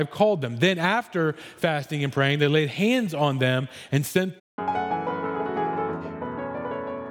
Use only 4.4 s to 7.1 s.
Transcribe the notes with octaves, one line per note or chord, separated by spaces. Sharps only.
F#2 G#4
G#5
A3 F#5
E3 G#5
F#2 B4
F#2 A4
G#4
A3
F#4
E3 G#4
G#4
F#2
A4
E2
A3
B2 B4
C#4 C#5
E2 D5
B4
A3 C#5
B2 C#5